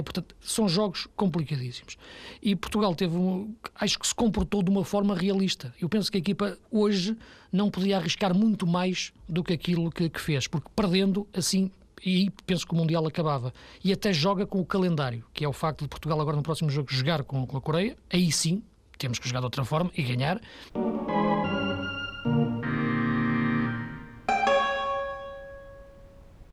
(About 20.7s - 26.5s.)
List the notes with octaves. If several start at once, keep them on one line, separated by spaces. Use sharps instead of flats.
F#3 A3 A#3 D4
C#4
E3 G#3 D4 C5 G#5 B5
G2 C#4 F6
F6
A#2 D3 A#3
A#2 D3 D#3 A#3 C4 G4
G5
C#5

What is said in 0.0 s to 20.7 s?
Portanto, são jogos complicadíssimos. E Portugal teve, um, acho que se comportou de uma forma realista. Eu penso que a equipa hoje não podia arriscar muito mais do que aquilo que, que fez, porque perdendo assim e penso que o Mundial acabava. E até joga com o calendário, que é o facto de Portugal agora no próximo jogo jogar com a Coreia, aí sim temos que jogar de outra forma e ganhar,